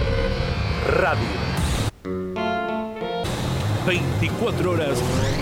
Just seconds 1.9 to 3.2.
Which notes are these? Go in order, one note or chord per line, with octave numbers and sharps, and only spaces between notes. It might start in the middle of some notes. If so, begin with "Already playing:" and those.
F#2
A3 F4
A3
A4
F3 A#4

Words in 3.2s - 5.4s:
24 horas